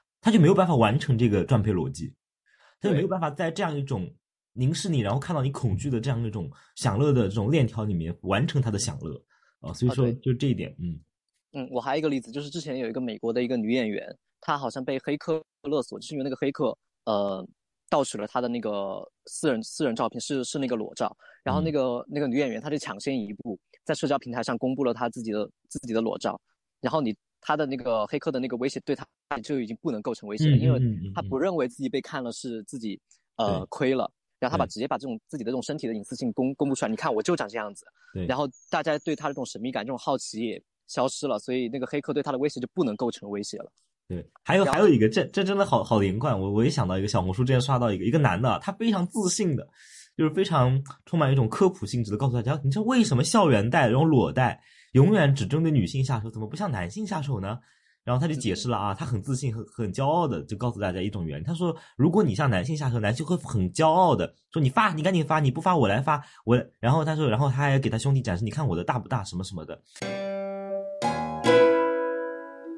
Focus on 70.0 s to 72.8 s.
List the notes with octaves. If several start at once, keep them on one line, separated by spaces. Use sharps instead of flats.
G3
D#2 G#5
C#4 E4 B4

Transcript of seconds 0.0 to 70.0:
他就没有办法完成这个赚赔逻辑，他就没有办法在这样一种。凝视你，然后看到你恐惧的这样一种享乐的这种链条里面完成他的享乐。啊，所以说就这一点，嗯。嗯，我还有一个例子，就是之前有一个美国的一个女演员，她好像被黑客勒索，就是因为那个黑客呃盗取了她的那个私人私人照片，是是那个裸照，然后那个那个女演员她就抢先一步在社交平台上公布了她自己的自己的裸照，然后你她的那个黑客的那个威胁对她就已经不能构成威胁了，因为她不认为自己被看了是自己呃亏了。然后他把直接把这种自己的这种身体的隐私性公公布出来，你看我就长这样子，然后大家对他的这种神秘感、这种好奇也消失了，所以那个黑客对他的威胁就不能构成威胁了。对，还有还有一个，这这真的好好连贯。我我也想到一个小红书之前刷到一个一个男的，他非常自信的，就是非常充满一种科普性质的告诉大家，你知道为什么校园贷这种裸贷永远只针对女性下手，怎么不向男性下手呢？然后他就解释了啊，他很自信、很很骄傲的就告诉大家一种原因。他说，如果你向男性下手，男性会很骄傲的说：“你发，你赶紧发，你不发我来发。”我然后他说，然后他还给他兄弟展示：“你看我的大不大，什么什么的。”